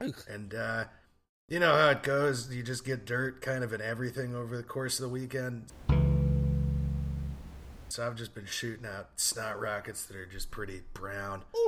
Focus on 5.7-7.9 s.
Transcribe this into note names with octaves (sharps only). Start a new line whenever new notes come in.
C#2 E3